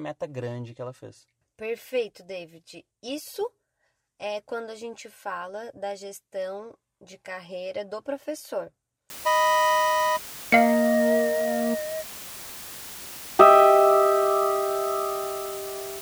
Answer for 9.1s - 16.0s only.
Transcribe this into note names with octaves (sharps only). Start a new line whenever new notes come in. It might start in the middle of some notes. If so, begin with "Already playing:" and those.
D#5 B5
A#3 D#5 F5 C#7
G4 D#5 E5